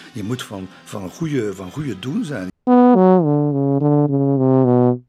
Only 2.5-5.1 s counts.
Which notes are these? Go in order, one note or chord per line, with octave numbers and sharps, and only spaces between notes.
B3
F#3
D3
C#3
D3
C#3
C3
B2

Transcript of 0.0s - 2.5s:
Je moet van, van, goede, van goede doen zijn.